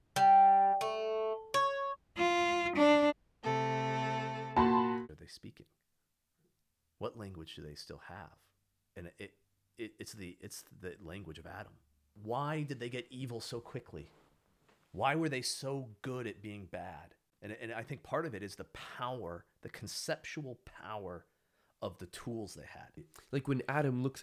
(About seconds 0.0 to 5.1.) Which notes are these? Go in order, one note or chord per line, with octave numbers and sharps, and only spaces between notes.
G3
A3
C#5
F4
D4
C3 A3 A4
A#2 F#4 A5 B5 C6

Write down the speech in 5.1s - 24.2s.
are they speaking? What language do they still have? And it, it it's the it's the language of Adam. Why did they get evil so quickly? Why were they so good at being bad? And, and I think part of it is the power, the conceptual power of the tools they had. Like when Adam looks